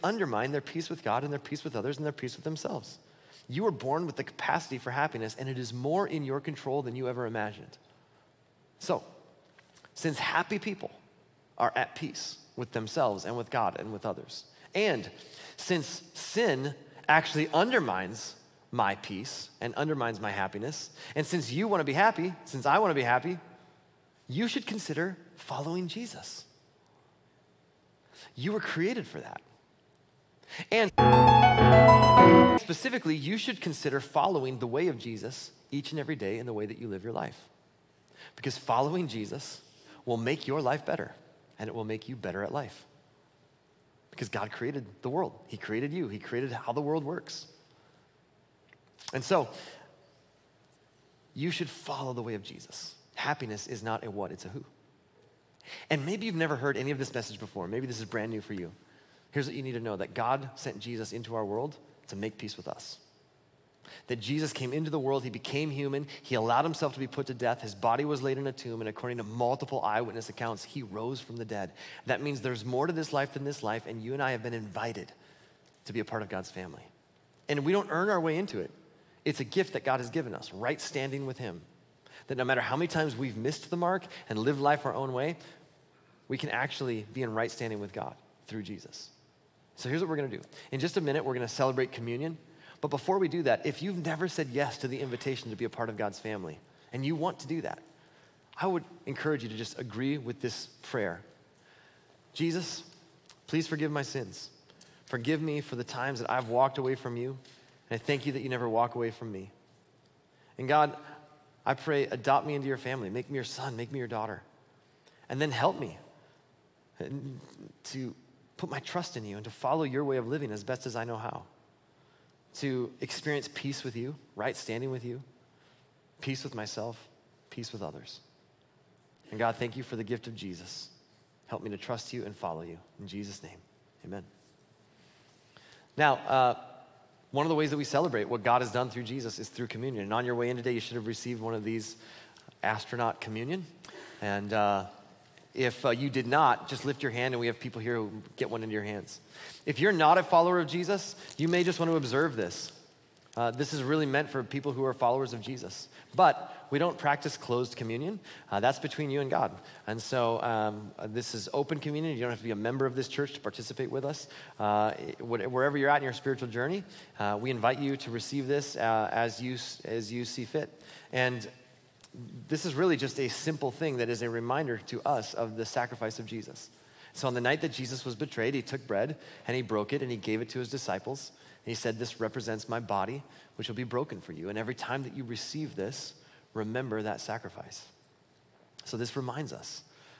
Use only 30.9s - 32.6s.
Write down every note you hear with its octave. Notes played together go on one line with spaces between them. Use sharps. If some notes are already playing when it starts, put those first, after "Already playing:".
B2 A3 G#5
A5
G#5
F#5
B2 A3 G#5
E5
B5
B5
A2 F#3 B3 F#5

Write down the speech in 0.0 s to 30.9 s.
undermine their peace with God and their peace with others and their peace with themselves. You were born with the capacity for happiness, and it is more in your control than you ever imagined. So, since happy people are at peace with themselves and with God and with others, and since sin actually undermines my peace and undermines my happiness, and since you want to be happy, since I want to be happy, you should consider following Jesus. You were created for that. And